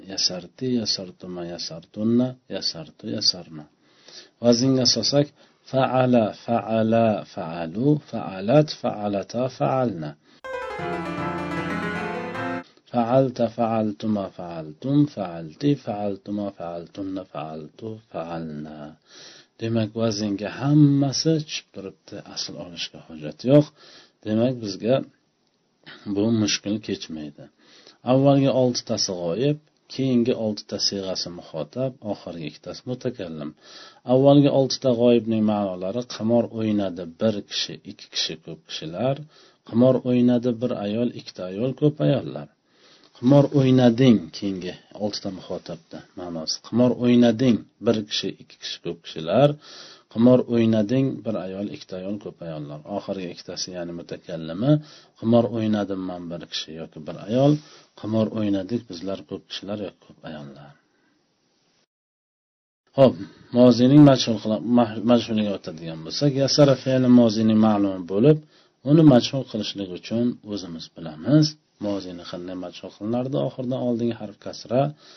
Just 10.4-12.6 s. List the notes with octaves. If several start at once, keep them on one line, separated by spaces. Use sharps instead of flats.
C5
B4
A4
G#4
F2 E3 F4
E4
D4
F2 D3 F3 E4
D4
E4
F2 E3 D4
G#3
G#3
G#2 F3 A3
B3
A2 F3 C4